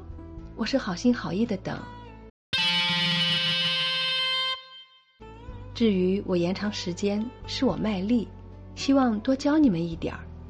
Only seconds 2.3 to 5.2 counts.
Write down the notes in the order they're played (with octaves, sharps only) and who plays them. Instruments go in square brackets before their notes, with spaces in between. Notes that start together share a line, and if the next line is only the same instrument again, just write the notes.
[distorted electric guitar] C5 A5